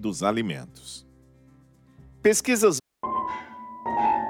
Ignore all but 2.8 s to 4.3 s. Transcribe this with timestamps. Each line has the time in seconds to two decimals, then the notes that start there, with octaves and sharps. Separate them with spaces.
3.03 C6
3.15 B5
3.86 A#5
3.97 G#5
4.04 A5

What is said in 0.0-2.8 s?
dos alimentos. Pesquisas